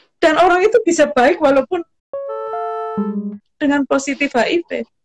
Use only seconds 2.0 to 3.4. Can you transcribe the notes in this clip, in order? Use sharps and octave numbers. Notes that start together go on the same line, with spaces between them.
C#5
A4
F5
G3 G#3